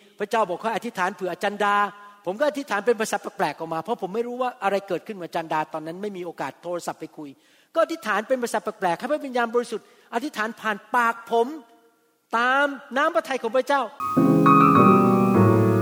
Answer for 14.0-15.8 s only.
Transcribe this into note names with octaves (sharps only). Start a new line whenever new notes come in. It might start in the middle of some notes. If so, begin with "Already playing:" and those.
Already playing: C#6 D#6
C#3 E3 G#3 C4
C#6 D#6
D6 E6
B2 G3 A#3 C#6 D#6
A2 F#3 A#3